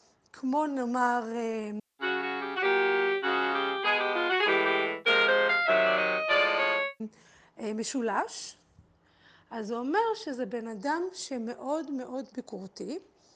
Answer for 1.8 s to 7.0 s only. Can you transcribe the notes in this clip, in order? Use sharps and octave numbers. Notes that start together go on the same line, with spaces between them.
C#3 F#3 F#4
F#4
G4
F#4
A#2 F#3 G4
C#3 F3 G#3 F#4
G4
B2 G#3 G#4
G4
F4
F#4
G#4
A2 E3 G#3 G4
G4
C3 F3 G#3 A#4
C5
F5
C3 D#3 F#3 E5
D5
D#5
A2 F3 G#3 D5
D5
C#5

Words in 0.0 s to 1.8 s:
כמו נאמר